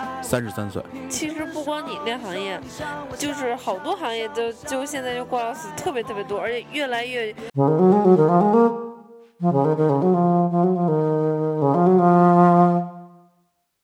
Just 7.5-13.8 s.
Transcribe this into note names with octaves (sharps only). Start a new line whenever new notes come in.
C#3
D#3
F#3
G#3
F#3
D#3
F3
G#3
A#3
F3
C#3
D#3
D#3
C#3
F#3
F3
F3
F#3
F3
D#3
C#3
F3
F#3
F3